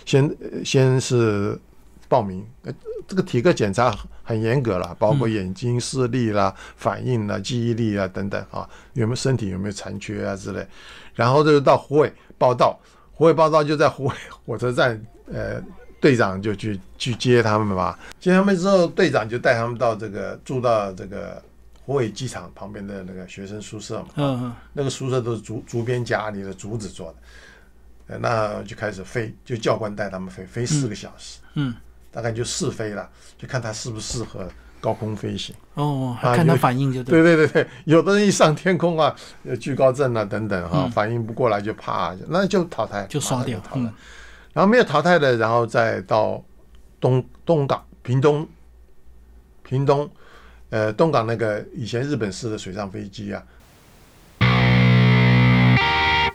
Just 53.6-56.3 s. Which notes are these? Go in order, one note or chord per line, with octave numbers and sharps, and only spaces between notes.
B1
G4 A#4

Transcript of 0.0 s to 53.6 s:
先呃先是报名，呃，这个体格检查很严格了，包括眼睛视力啦、反应啦、记忆力啊等等啊，有没有身体有没有残缺啊之类，然后就是到湖尾报道，湖尾报道就在湖尾火车站，呃，队长就去去接他们嘛，接他们之后，队长就带他们到这个住到这个湖尾机场旁边的那个学生宿舍嘛。嗯嗯那个宿舍都是竹竹编夹里的竹子做的，呃，那就开始飞，就教官带他们飞，飞四个小时，嗯，大概就试飞了，就看他适不适合高空飞行。哦，看他反应就对。对对对对，有的人一上天空啊，有惧高症啊等等哈、嗯反应不过来就怕，那就淘汰，就刷掉淘汰。嗯然后没有淘汰的，然后再到东东港、屏东、屏东，呃，东港那个以前日本式的水上飞机啊，